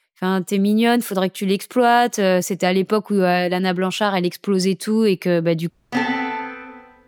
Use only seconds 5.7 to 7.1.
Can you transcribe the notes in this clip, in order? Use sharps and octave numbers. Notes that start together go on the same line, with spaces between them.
B3 C4 A4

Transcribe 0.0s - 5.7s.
Enfin, t'es mignonne, faudrait que tu l'exploites. Euh, c'était à l'époque où euh, Lana Blanchard, elle explosait tout et que bah du